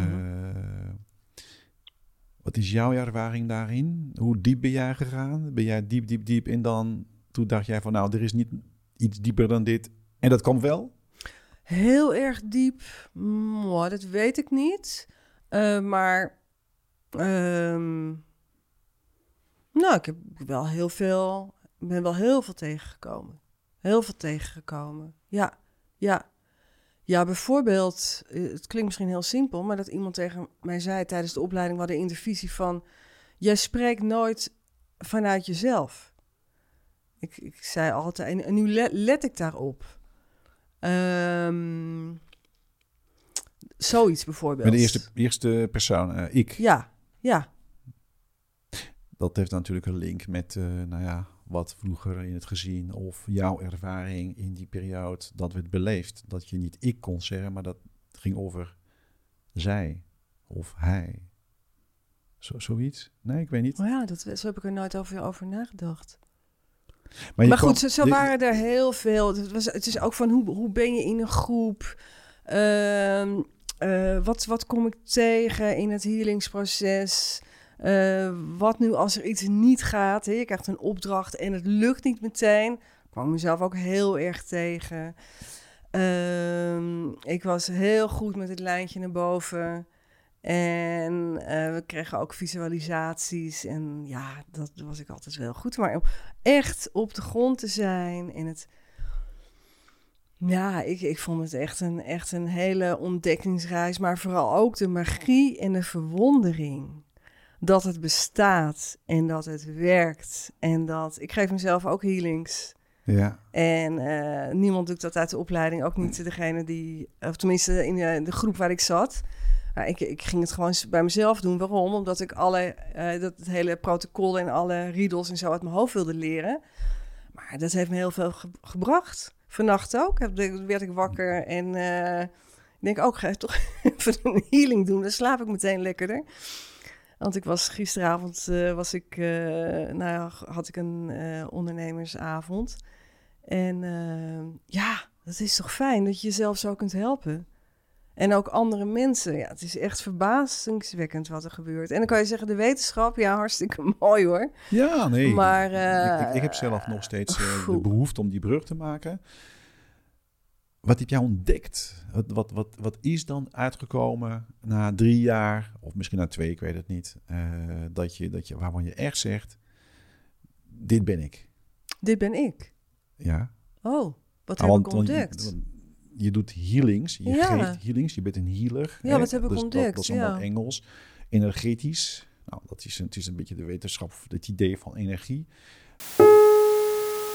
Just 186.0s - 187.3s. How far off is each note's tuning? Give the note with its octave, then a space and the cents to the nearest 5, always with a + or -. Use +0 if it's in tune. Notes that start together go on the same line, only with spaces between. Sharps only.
G#4 +30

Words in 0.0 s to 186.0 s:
Eh, wat is jouw ervaring daarin? Hoe diep ben jij gegaan? Ben jij diep, diep, diep en dan toen dacht jij van nou, er is niet iets dieper dan dit. En dat kan wel? Heel erg diep, mwah, dat weet ik niet. Eh, maar, ehm, nou, ik heb wel heel veel, ben wel heel veel tegengekomen. Heel veel tegengekomen. Ja, ja. Ja, bijvoorbeeld, eh, het klinkt misschien heel simpel, maar dat iemand tegen mij zei tijdens de opleiding, we hadden in de visie van, jij spreekt nooit vanuit jezelf. Ik, ik zei altijd, en, en nu let, let ik daarop. Ehm, zoiets bijvoorbeeld. Met de eerste, eerste persoon, eh, ik. Ja, ja, Dat heeft natuurlijk een link met, eh, nou ja, wat vroeger in het gezin of jouw ervaring in die periode dat werd beleefd. Dat je niet ik kon zeggen, maar dat ging over zij of hij. Zo, zoiets? Nee, ik weet niet. oh ja, dat, zo heb ik er nooit over, over nagedacht. Maar, goed, zo, zo waren er heel veel. Het, was, het is ook van hoe, hoe ben je in een groep? Ehm, eh, wat, wat kom ik tegen in het healingsproces? Eh, wat nu als er iets niet gaat? Hè? Je krijgt een opdracht en het lukt niet meteen. Ik kwam mezelf ook heel erg tegen. Ehm, ik was heel goed met het lijntje naar boven. En eh, we kregen ook visualisaties. En ja, dat was ik altijd wel goed. Maar om echt op de grond te zijn en het... Ja, ik, ik vond het echt een, echt een hele ontdekkingsreis. Maar vooral ook de magie en de verwondering. Dat het bestaat en dat het werkt. En dat... Ik geef mezelf ook healings. Ja, En eh, niemand doet dat uit de opleiding, ook niet degene die, of tenminste in de, de groep waar ik zat. Maar ik, ik ging het gewoon bij mezelf doen. Waarom? Omdat ik alle, eh, dat het hele protocol en alle riedels en zo uit mijn hoofd wilde leren. Maar dat heeft me heel veel ge- gebracht. Vannacht ook heb, werd ik wakker en eh, ik denk ook, ga ik toch even een healing doen. Dan slaap ik meteen lekkerder. Want ik was gisteravond, eh, was ik, eh, nou ja, had ik een eh, ondernemersavond. En eh, ja, dat is toch fijn dat je jezelf zo kunt helpen. En ook andere mensen. Ja, het is echt verbazingwekkend wat er gebeurt. En dan kan je zeggen, de wetenschap, ja, hartstikke mooi hoor. Ja, nee. Maar, ik, ik, ik heb zelf nog steeds de behoefte om die brug te maken. Wat heb jij ontdekt? Wat, wat, wat, wat is dan uitgekomen na drie jaar, of misschien na twee, ik weet het niet, eh, dat je, dat je, waarvan je echt zegt, dit ben ik. Dit ben ik. Ja. Oh, wat Ah, heb want- ik ontdekt? want je doet healings, je Ja. geeft healings, je bent een healer. Ja, hè? wat heb ik Dus dat- ontdekt? Dat, is allemaal Ja. Engels. Energetisch. Nou, dat is, het is een beetje de wetenschap, het idee van energie.